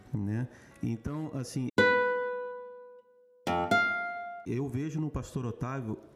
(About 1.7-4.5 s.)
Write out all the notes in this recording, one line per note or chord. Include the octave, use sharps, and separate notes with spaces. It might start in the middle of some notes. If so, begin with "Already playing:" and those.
B4
F2
F5